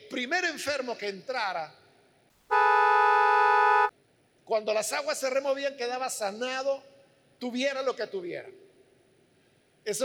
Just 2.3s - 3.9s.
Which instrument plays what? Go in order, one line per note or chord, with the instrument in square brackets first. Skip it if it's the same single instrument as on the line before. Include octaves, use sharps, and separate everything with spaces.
[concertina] G#4 A4 B4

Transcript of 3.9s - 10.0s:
cuando las aguas se removían, quedaba sanado, tuviera lo que tuviera. Eso